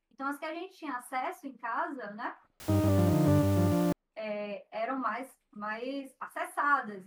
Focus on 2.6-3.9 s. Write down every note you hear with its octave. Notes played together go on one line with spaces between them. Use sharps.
G2 D#4
G2 D4
F3
D#4
D3
G2 D4
G2
F3
F3